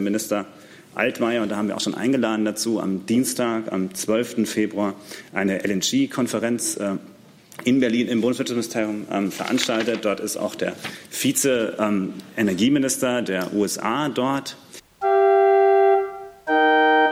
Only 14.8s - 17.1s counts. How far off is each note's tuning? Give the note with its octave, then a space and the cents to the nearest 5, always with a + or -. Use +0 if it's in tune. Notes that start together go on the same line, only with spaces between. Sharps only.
G4 +0 F5 -40
D#4 +0 A#4 +0 G5 -15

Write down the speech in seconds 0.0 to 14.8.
Minister Altmaier, und da haben wir auch schon eingeladen dazu, am Dienstag, am 12. Februar eine LNG-Konferenz in Berlin im Bundeswirtschaftsministerium ähm, veranstaltet. Dort ist auch der Vize-Energieminister ähm, der USA dort,